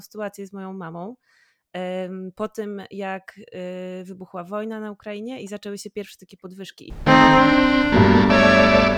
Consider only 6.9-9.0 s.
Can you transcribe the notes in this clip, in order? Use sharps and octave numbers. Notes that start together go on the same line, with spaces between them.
D#3 A3 C4 D#4
C4 D4
G2 B2 F#3 A3 A#3
A3 C#5 D5 E5